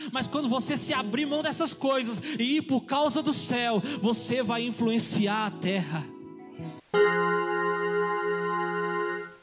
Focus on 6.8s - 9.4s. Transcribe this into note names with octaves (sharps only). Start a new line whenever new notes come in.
F3 G#4 C6 F6 F#6 A#6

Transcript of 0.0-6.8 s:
Mas quando você se abrir mão dessas coisas e ir por causa do céu, você vai influenciar a terra.